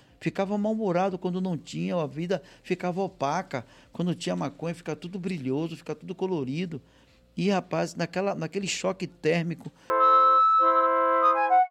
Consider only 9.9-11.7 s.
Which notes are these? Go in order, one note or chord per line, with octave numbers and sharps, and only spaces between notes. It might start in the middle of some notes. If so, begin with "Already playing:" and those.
Already playing: E4 A4 C5
E6
E4 C5
D#6
G#5
F#5